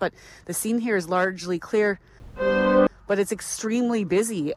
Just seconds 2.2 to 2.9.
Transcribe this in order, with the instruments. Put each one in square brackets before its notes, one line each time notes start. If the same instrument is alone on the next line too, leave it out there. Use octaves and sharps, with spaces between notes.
[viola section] G3 B3 D4 C5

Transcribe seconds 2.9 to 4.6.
but it's extremely busy.